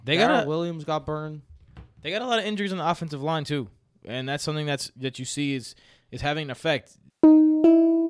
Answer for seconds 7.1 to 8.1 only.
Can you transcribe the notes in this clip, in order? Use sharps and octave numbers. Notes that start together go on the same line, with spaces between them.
D#4
E4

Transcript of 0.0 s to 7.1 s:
They Darrell gotta- Williams got burned. They got a lot of injuries on the offensive line too, and that's something that's that you see is is having an effect.